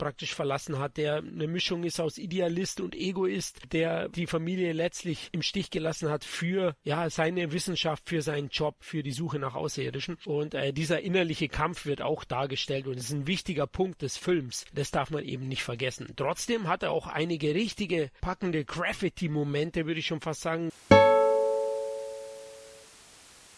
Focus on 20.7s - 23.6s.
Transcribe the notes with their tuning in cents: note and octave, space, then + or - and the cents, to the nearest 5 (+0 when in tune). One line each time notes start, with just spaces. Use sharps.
A4 +0 C#5 +0